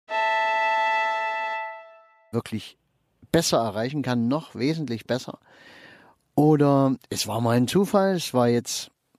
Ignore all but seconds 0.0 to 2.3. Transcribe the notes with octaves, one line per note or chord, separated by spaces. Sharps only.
E5 A5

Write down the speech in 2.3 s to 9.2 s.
wirklich besser erreichen kann, noch wesentlich besser. Oder es war mal ein Zufall, es war jetzt